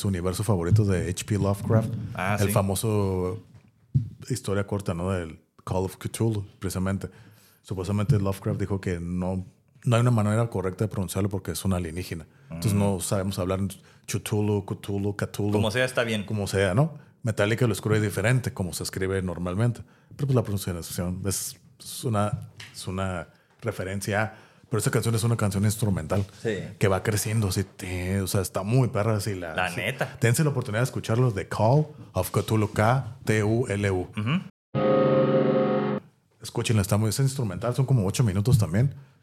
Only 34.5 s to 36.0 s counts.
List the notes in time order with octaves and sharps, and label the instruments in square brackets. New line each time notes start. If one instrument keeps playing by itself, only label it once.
[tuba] D#2 [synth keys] C#3 [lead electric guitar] G#3 F#4 [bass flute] C5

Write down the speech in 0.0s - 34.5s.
su universo favorito de H.P. Lovecraft. Ah, el sí. famoso historia corta, ¿no? Del Call of Cthulhu, precisamente. Supuestamente Lovecraft dijo que no, no hay una manera correcta de pronunciarlo porque es un alienígena. Entonces no sabemos hablar Cthulhu, Cthulhu, Cthulhu. Mm. Como sea, está bien. Como sea, ¿no? Metallica lo escribe diferente, como se escribe normalmente. Pero pues la pronunciación es, es una, es una referencia. a- Pero esta canción es una canción instrumental Sí. que va creciendo así. te- o sea, está muy perra así. La, La neta. Dense la oportunidad de escucharlos de Call of Cthulhu, K-T-U-L-U.